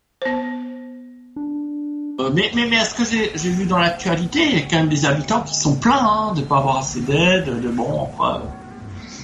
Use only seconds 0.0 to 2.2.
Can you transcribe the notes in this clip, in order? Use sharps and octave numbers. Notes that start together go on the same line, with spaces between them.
B3 C5
D4